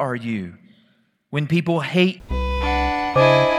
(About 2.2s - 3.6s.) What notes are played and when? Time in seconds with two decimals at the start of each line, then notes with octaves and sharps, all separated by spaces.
2.31 C2 B4
2.61 D4 F#5
3.16 C#3 D4 E4 C5 D#5 G#5 D6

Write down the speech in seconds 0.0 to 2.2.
are you when people hate